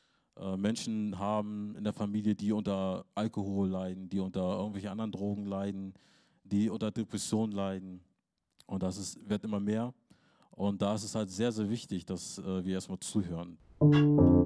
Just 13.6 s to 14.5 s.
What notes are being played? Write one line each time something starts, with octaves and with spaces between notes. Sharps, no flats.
D3
F2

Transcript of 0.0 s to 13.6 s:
äh, Menschen haben in der Familie, die unter Alkohol leiden, die unter irgendwelchen anderen Drogen leiden, die unter Depressionen leiden. Und das ist, wird immer mehr. Und da ist es halt sehr, sehr wichtig, dass äh, wir erstmal zuhören.